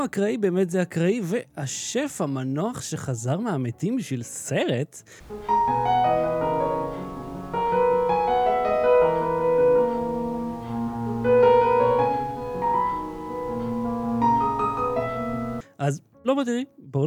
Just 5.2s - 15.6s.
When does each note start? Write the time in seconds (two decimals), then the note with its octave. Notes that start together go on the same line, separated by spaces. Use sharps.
5.30 G#3
5.49 G#3 A#5
5.67 B2 G#5
5.85 B3 F#5
6.04 E3 D#5
6.23 E3 B4
6.41 C#3 A#4
6.60 C#3 C#5
6.79 C#3
6.97 F#3
7.16 C#3
7.34 F#3
7.53 F#3 A#4
7.72 F#3 B4
7.90 F#3
8.09 F#3 G#5
8.27 B3 F#5
8.45 G#3 E5
8.65 G#3 D#5
8.83 B3 B4
9.01 E3 A#4
9.20 B3 B4
9.38 B3 B4
9.58 C#3 B4
9.75 A#3 A#4
9.95 E3
10.13 A#3
10.32 A#3
10.50 A#2
10.69 A#2
10.87 A#2
11.06 G#3
11.24 B3 B4
11.43 G#3 A#4
11.61 B3 B4
11.80 B2 C#5
11.98 C#3 G#5
12.17 C#3
12.36 B3
12.54 F#3
12.62 A#5
12.73 F#3 B5
12.92 D#3
13.10 D#3
13.29 B3
13.47 A#2
13.66 A#2
13.84 A#3
14.03 A#2
14.21 C#3 A#5
14.40 G#3 D#6
14.59 G#3 D#6
14.77 B3 D#6
14.96 B2 E5
15.14 A#3
15.33 B2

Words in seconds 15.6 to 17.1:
אז לא בדירי, בואו